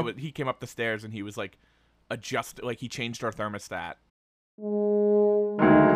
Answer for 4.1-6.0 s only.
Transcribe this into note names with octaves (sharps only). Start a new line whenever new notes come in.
G#3
D2 D#3 F#3 G#3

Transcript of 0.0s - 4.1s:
that was he came up the stairs and he was like adjust like he changed our thermostat